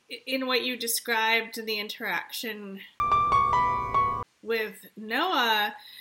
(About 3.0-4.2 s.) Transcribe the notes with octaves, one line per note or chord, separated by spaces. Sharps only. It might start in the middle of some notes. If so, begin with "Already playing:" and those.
Already playing: D6
D6
C#6
B5
C#6